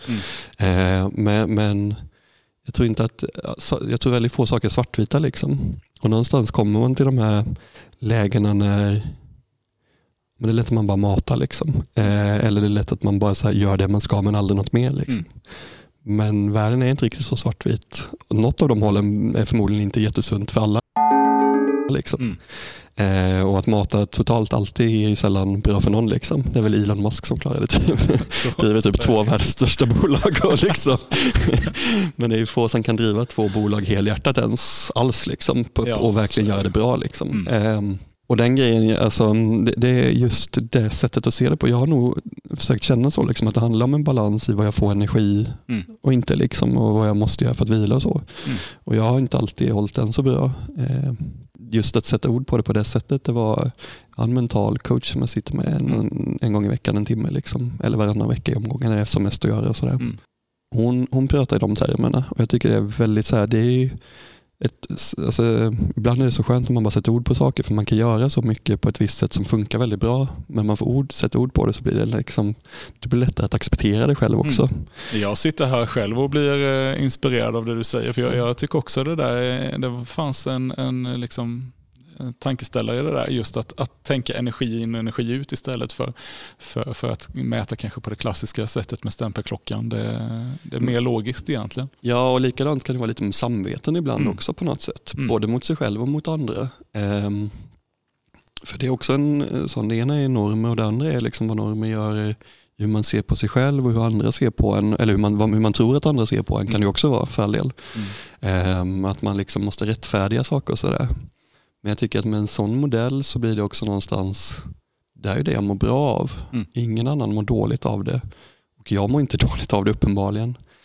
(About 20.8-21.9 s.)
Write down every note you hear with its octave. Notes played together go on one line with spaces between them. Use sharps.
A3 F#5 A5
C#4 G#4
A3
C#4 G#4
D4
A4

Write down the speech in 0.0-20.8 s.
Mm. Eh, men, men jag tror inte att, alltså, jag tror väldigt få saker är svartvita liksom. Och någonstans kommer man till de här lägena när men det är lätt att man bara matar liksom. Eh, eller det är lätt att man bara så gör det man ska men aldrig något mer. Liksom. Mm. Men världen är inte riktigt så svartvit. Något av de hållen är förmodligen inte jättesunt för alla.